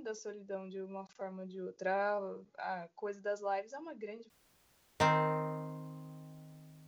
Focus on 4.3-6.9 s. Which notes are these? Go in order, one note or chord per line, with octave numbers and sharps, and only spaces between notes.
D#3 C4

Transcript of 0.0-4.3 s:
da solidão de uma forma ou de outra. A, a coisa das lives é uma grande